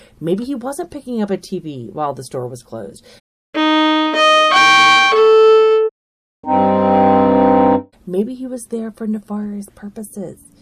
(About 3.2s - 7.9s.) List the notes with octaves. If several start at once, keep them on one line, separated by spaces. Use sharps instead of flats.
D#4
D#5
G5 C#6
A4
G2 C4 D#4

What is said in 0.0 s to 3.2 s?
Maybe he wasn't picking up a TV while the store was closed.